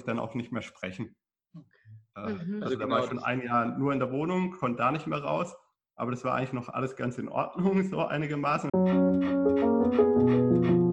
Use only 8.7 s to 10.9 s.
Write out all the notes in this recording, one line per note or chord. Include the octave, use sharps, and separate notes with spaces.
F#3
C#4
C#4
C#4
G#4
A#3
B3
G#4
B2
B4
F3
F3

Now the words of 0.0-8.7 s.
ich dann auch nicht mehr sprechen. Okay. Äh, mhm. Also da war ich schon ein Jahr nur in der Wohnung, konnte da nicht mehr raus. Aber das war eigentlich noch alles ganz in Ordnung, so einigermaßen.